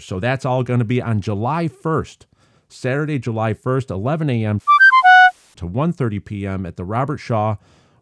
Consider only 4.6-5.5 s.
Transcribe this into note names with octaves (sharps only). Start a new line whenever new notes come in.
D6
G6
C6
F#5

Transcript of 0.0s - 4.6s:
So that's all going to be on July 1st, Saturday, July 1st, 11 a.m.